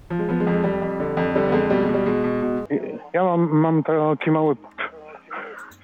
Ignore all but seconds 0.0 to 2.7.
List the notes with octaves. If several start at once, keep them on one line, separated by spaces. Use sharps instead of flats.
F3
G#3
F3 B3
G#3
F2
G#3
F2 G3
F2
D3
F2
D3 G3
B3
F2 G#3
B2 G3
G#3
B2
G3
B2 G#3
B2
B2